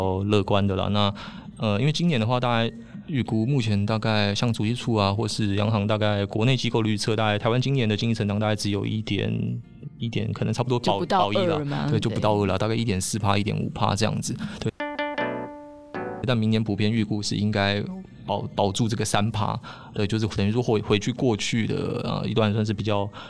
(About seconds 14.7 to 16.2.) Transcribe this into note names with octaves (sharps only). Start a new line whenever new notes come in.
D4
D4
B1 B2 A3 D4
A1 G2 F#3 B3